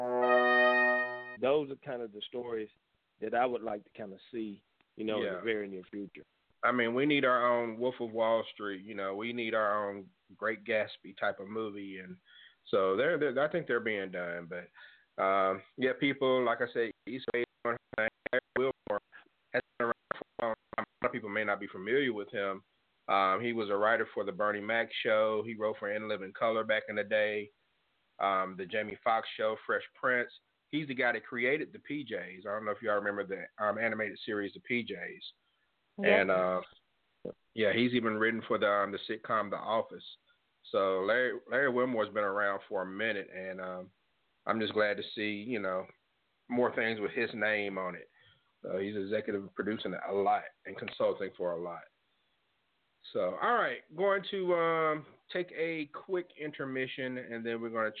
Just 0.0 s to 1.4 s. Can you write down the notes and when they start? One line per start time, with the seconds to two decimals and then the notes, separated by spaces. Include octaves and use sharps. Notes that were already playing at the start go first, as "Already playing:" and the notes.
Already playing: B2
0.23 D#5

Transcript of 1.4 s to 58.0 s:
those are kind of the stories that I would like to kind of see, you know, in the very near future. I mean, we need our own Wolf of Wall Street. You know, we need our own Great Gatsby type of movie, and so they're, they're I think they're being done. But um, yeah, people like I said, East Bay Wilmore has been around for a long time. A lot of people may not be familiar with him. Um, he was a writer for the Bernie Mac show. He wrote for In Living Color back in the day. Um, the Jamie Foxx show, Fresh Prince. He's the guy that created the PJs. I don't know if y'all remember the um, animated series, The PJs. And uh, yeah, he's even written for the um, the sitcom The Office. So Larry Larry Wilmore's been around for a minute, and um, I'm just glad to see you know more things with his name on it. So he's executive producing a lot and consulting for a lot. So all right, going to um, take a quick intermission, and then we're going to